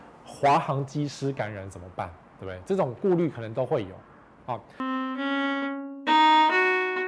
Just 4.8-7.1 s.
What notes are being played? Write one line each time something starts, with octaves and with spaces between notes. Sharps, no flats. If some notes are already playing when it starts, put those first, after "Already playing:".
Already playing: C4
C#4
D#4
F#4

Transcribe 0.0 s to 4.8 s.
华航机师感染怎么办？对不对？这种顾虑可能都会有。啊，